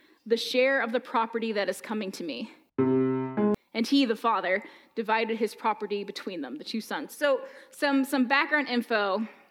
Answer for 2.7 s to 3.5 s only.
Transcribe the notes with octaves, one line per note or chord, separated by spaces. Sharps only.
C3
G#3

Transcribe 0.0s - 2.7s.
the share of the property that is coming to me.